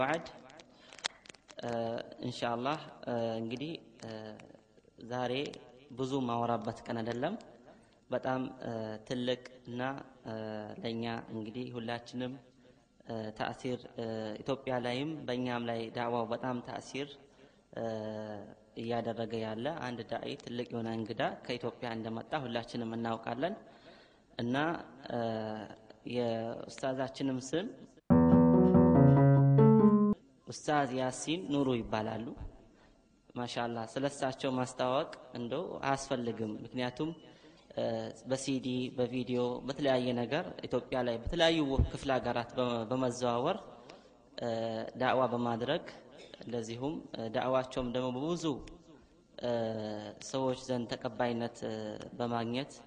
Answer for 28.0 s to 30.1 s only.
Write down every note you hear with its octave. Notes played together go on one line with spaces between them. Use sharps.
E2
E2
F#3
E2
C#3
C#3
C#3
A3
G#3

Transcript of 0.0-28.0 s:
بعد ان شاء الله እንግዲህ ዛሬ ብዙ ማወራበት ቀን አይደለም በጣም ትልቅ እና ለእኛ እንግዲህ ሁላችንም ተአሲር ኢትዮጵያ ላይም በእኛም ላይ ዳዕዋው በጣም ተአሲር እያደረገ ያለ አንድ ዳኢ ትልቅ የሆነ እንግዳ ከኢትዮጵያ እንደመጣ ሁላችንም እናውቃለን። እና የኡስታዛችንም ስም